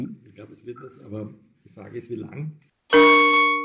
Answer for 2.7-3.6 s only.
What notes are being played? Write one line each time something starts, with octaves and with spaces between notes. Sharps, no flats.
D4 A#4 C#6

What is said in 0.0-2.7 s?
Ja? Ich glaube, es wird was, aber die Frage ist, wie lang.